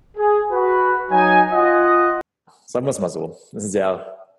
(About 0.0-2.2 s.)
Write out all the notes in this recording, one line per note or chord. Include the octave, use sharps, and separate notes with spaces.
G#4
F#4 B4
F#3 D#4 G#5
F4 D#5 F#5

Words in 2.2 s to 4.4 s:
Sagen wir es mal so. Das ist ein sehr